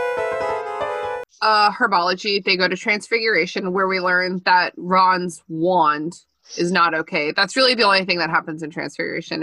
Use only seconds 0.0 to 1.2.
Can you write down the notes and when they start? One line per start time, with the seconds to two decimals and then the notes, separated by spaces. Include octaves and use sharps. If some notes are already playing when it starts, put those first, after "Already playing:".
Already playing: B4 C5 F5 G#5
0.17 A4 E5
0.32 C5
0.40 G#4 B4
0.49 A4
0.65 G#4
0.81 D5
0.88 B4
1.03 G#5